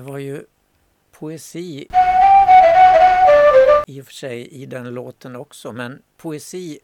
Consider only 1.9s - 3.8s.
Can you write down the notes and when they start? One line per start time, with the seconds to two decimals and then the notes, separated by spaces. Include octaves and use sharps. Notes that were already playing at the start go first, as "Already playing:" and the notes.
1.94 F#5
2.20 G5
2.47 F#5
2.62 E5
2.74 F#5
2.93 E5
3.00 F#5
3.26 D5
3.53 C5
3.67 D5